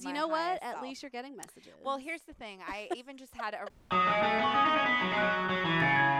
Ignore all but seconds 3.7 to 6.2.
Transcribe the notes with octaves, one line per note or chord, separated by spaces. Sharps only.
F#3 D#6
G#3
A3 G#5
B3
C#6
C#4 D#6
D#4
C#4
B3
F#3
G#3
F#3 F#6
F#3
E3
C#3 A6
G#6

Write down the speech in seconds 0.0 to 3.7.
you know what? At least you're getting messages. Well, here's the thing. I even just had a